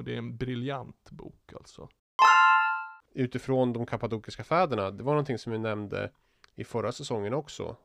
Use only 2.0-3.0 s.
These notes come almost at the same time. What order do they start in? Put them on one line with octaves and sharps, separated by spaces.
C6 A5 E6 F6